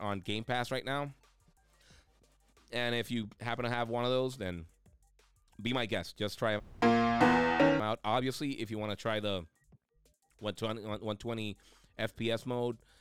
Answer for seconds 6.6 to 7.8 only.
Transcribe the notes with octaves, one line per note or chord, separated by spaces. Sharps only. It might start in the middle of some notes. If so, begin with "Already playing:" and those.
A#2 A#3
E2 B3
D#3 C#4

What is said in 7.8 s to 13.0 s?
out. Obviously, if you want to try the 120, 120 FPS mode,